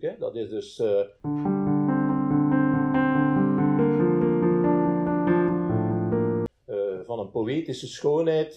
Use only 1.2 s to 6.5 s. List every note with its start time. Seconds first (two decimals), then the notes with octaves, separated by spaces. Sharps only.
1.24 D3
1.45 G3
1.66 D3
1.88 C4
2.09 C4
2.30 D3
2.51 C4
2.73 D3
2.94 C4
3.15 D3
3.36 G3
3.58 D3
3.79 A#3
3.99 F3
4.21 A#3
4.42 F3
4.64 D4
4.85 F3
5.06 D4
5.27 F3
5.48 F3
5.69 A2
5.91 F3
6.12 A#3